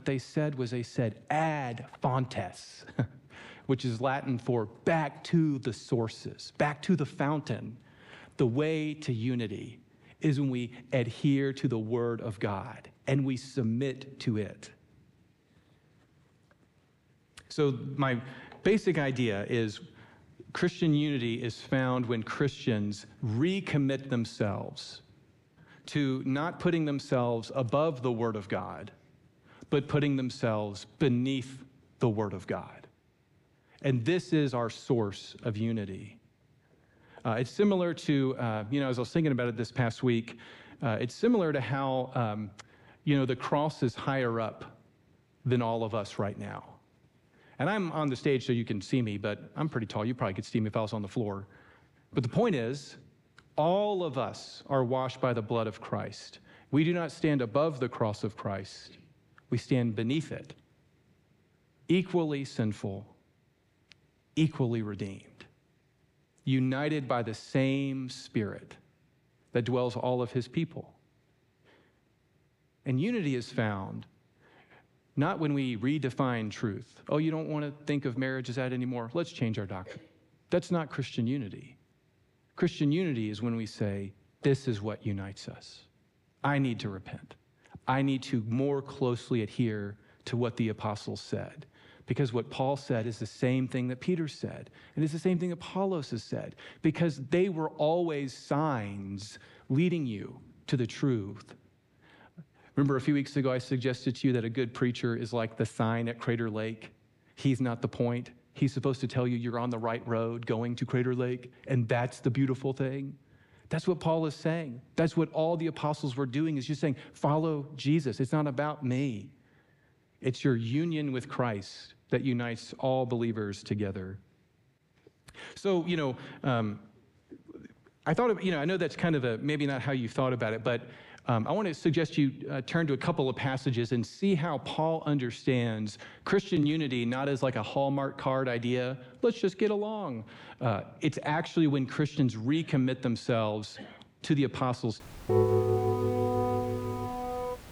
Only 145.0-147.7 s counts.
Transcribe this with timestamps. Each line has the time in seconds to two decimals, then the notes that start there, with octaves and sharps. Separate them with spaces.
145.29 G#2 B3 F#4 A4